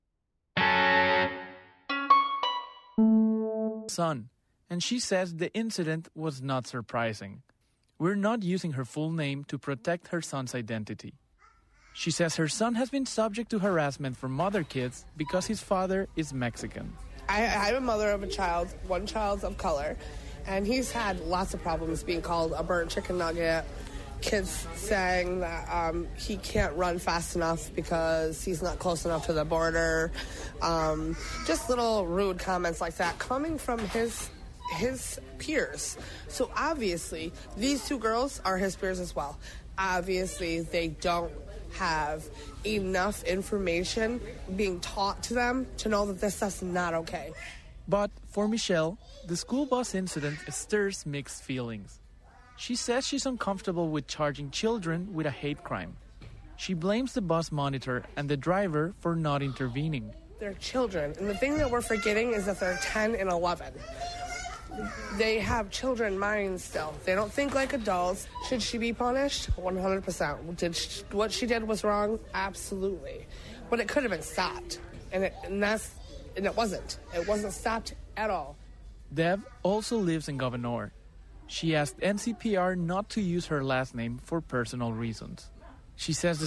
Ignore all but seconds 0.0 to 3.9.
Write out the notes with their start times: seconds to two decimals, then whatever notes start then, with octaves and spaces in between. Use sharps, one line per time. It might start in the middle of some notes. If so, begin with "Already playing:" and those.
0.57 F#3 C#4 A4
1.89 C#4
2.10 C#6
2.43 B5
2.98 A3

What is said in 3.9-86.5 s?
son, and she says the incident was not surprising. We're not using her full name to protect her son's identity. She says her son has been subject to harassment from other kids because his father is Mexican. I, I'm a mother of a child, one child of color, and he's had lots of problems being called a burnt chicken nugget. Kids saying that um, he can't run fast enough because he's not close enough to the border. Um, just little rude comments like that coming from his his peers. So obviously, these two girls are his peers as well. Obviously, they don't have enough information being taught to them to know that this stuff's not okay. But for Michelle, the school bus incident stirs mixed feelings. She says she's uncomfortable with charging children with a hate crime. She blames the bus monitor and the driver for not intervening. They're children, and the thing that we're forgetting is that they're 10 and 11 they have children minds still. They don't think like adults. Should she be punished? 100%. Did she, what she did was wrong? Absolutely. But it could have been stopped. And, it, and that's and it wasn't. It wasn't stopped at all. Dev also lives in Gouverneur. She asked NCPR not to use her last name for personal reasons. She says the